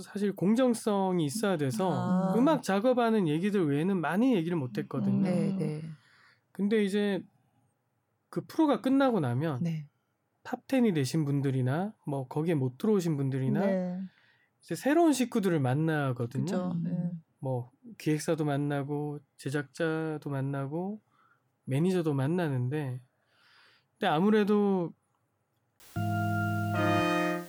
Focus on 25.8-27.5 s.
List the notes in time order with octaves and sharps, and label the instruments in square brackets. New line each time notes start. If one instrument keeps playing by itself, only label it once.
[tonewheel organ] G#2 E3 F5
[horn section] F3 D#4 D#5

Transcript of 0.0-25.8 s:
사실 공정성이 있어야 돼서 아. 음악 작업하는 얘기들 외에는 많이 얘기를 못 했거든요. 음. 네, 네. 근데 이제 그 프로가 끝나고 나면 네. 탑10이 되신 분들이나 뭐 거기에 못 들어오신 분들이나 네. 이제 새로운 식구들을 만나거든요. 그죠. 음. 네. 뭐 기획사도 만나고 제작자도 만나고 매니저도 만나는데 근데 아무래도